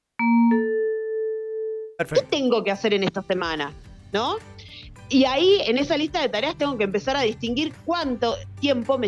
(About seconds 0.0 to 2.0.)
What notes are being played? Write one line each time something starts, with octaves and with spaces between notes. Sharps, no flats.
A#3
A4